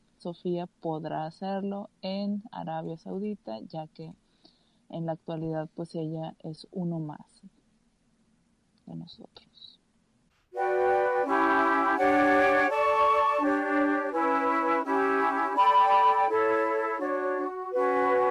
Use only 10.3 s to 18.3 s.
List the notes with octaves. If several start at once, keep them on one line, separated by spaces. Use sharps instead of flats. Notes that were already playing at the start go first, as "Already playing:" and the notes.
F#4 B4 D5 G5
C#4 E4 G4
D4 G4 C#5 F#5
A4 D5 A5 C#6
D4 G4 C#5
C#4 E4 B4
C#4 E4 G4
A4 D5 G5 B5
E4 A4 C#5
D4 F#4 C#5
C#4 F#4 B4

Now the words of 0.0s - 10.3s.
Sofía podrá hacerlo en Arabia Saudita, ya que en la actualidad pues ella es uno más de nosotros.